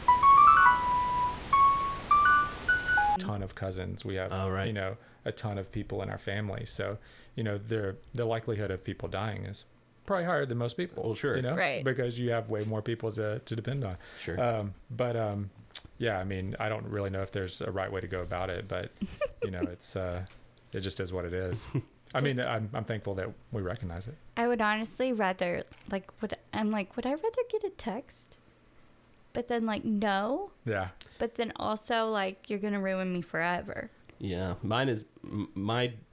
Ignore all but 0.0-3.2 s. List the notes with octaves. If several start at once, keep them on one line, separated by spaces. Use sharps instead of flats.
B5
C#6
D6
E6
F#6
B5
C#6
D6
F#6
F#6
F#6
G#5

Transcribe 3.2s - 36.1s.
a ton of cousins. We have, Oh, right. you know, a ton of people in our family. So, you know, the the likelihood of people dying is probably higher than most people. Well, sure. you know, Right. because you have way more people to to depend on. Sure. Um, but um, yeah, I mean, I don't really know if there's a right way to go about it, but you know, it's uh, it just is what it is. I mean, I'm I'm thankful that we recognize it. I would honestly rather like would I'm like would I rather get a text? But then like no, Yeah, but then also like you're gonna ruin me forever. yeah. Mine is m- my